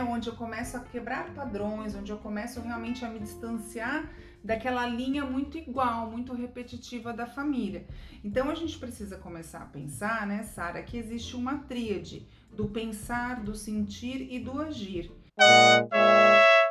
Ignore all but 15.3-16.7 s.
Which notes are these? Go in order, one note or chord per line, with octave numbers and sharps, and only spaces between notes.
A#2 G#3 D#5 F#5
A#2 G#3 C#5 E5